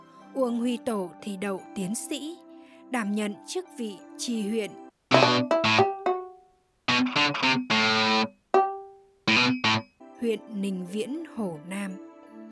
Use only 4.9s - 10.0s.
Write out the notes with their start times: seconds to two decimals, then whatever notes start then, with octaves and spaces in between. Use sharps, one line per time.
5.12 C3 E4
5.23 B2 D4
5.51 E4
5.65 A2
5.78 G4
6.06 F#4
6.89 B2
7.16 D3
7.43 C3
7.71 A2
8.54 G4
9.28 A2
9.36 B2
9.65 A2